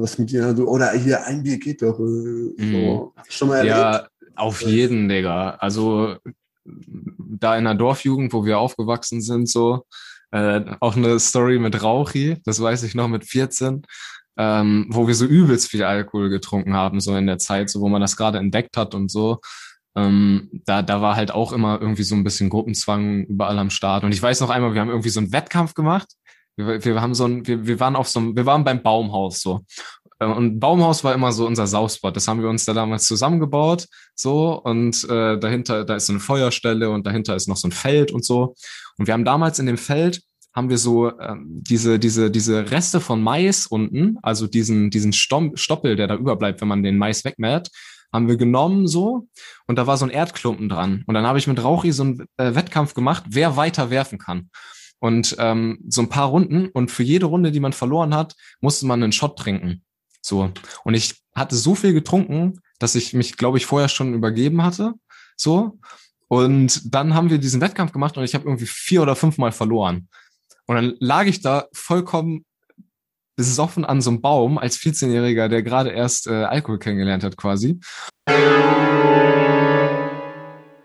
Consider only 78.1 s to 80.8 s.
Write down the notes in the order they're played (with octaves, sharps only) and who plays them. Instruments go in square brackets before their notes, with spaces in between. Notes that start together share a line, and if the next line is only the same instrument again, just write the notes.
[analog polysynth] D3 D#3 C#4 G#4 A4 B4